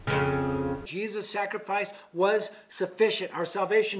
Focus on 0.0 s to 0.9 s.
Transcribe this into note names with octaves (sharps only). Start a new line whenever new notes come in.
F2 C#3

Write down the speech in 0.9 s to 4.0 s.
Jesus' sacrifice was sufficient. Our salvation